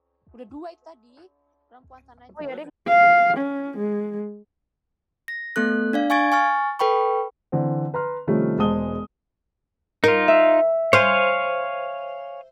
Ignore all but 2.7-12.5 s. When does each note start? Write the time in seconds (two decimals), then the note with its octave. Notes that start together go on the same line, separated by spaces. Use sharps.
2.88 F5
3.37 C#4
3.78 G#3
5.28 A#6
5.56 A3 B3 A4 F#6
5.93 D4 D5 F5
6.10 F5 G#5 C#6 G#6 A6 D7
6.32 G#5 C#6 F6 A6
6.79 A4 B4 G5 B5 C#6
7.52 D3 E3 C4
7.94 B4 A#5 C6 F6
8.27 C3 D#3 F3 G3 A3 C#4
8.58 E1 G#3 C5 A5 D#6 G7
10.04 D#4 F4 A#4
10.28 E5
10.93 C5 C#5 F5 G#5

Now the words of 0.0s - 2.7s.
udah dua itu tadi perempuan tanah Oh ya, tadi.